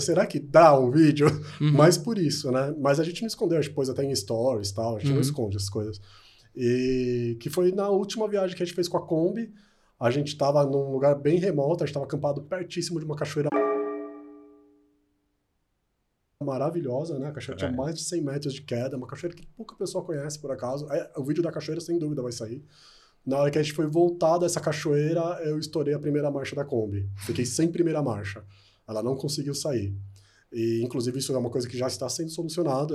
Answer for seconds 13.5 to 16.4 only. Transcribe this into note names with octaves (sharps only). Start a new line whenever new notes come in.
D4 G#4 E5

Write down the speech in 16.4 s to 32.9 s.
maravilhosa, né? A cachoeira é. tinha mais de 100 metros de queda, uma cachoeira que pouca pessoa conhece, por acaso. É, o vídeo da cachoeira, sem dúvida, vai sair. Na hora que a gente foi voltar dessa cachoeira, eu estourei a primeira marcha da Kombi. Fiquei sem primeira marcha. Ela não conseguiu sair. E, inclusive, isso é uma coisa que já está sendo solucionado.